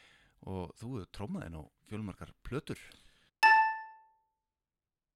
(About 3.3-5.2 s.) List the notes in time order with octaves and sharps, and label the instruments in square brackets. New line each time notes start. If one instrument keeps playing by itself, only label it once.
[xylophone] A5 A6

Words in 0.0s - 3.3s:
Og þú trommaðin á fjölmarkar plötur.